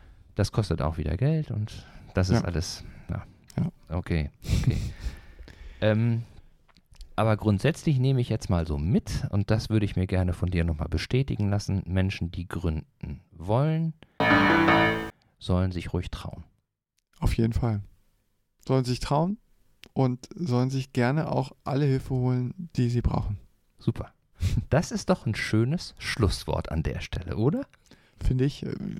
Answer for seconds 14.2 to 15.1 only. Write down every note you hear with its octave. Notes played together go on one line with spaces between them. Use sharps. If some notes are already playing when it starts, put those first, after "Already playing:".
Already playing: A1
G2
E3
A1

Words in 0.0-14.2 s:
das kostet auch wieder Geld und das ist Ja. alles, ja. Ja. Okay, okay. ähm, aber grundsätzlich nehme ich jetzt mal so mit und das würde ich mir gerne von dir nochmal bestätigen lassen. Menschen, die gründen wollen,